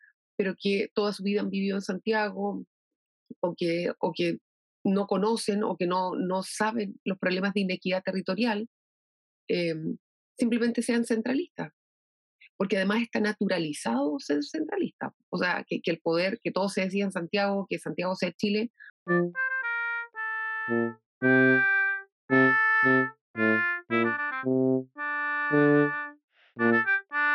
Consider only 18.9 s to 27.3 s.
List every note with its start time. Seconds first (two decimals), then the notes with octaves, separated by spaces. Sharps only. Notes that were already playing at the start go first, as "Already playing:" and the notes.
19.09 F3 D5
19.36 C5
19.50 C5
19.63 A#4
20.16 A4
20.69 A#2
21.23 C3 G4
22.31 C3 A4
22.84 C3
23.37 A2 F4
23.91 A#2 E4
24.04 D4
24.18 D4
24.31 C4
24.44 C3
24.98 D4
25.52 D3
26.59 A#2 D4
26.72 A4
26.86 G4
27.13 D4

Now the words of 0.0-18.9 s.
pero que toda su vida han vivido en Santiago o que, o que no conocen o que no, no saben los problemas de inequidad territorial, em, simplemente sean centralistas. Porque además está naturalizado ser centralista. O sea, que, el poder, que todo se decía en Santiago, que Santiago sea Chile,